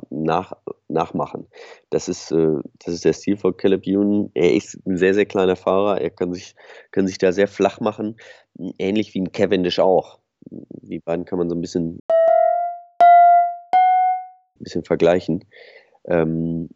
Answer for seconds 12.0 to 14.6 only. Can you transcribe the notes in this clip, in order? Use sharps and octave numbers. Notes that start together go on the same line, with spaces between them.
E5
F5
F5
F#5